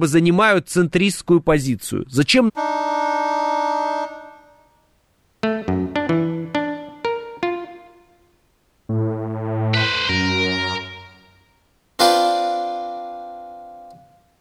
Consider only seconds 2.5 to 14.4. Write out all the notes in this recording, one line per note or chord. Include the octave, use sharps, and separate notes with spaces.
D4 D#4
A3
F#2
D4
E3
D4
A#4
F4
A2
B4 C5
F#2 A#4
C4 D4 F4 B4 C5 D5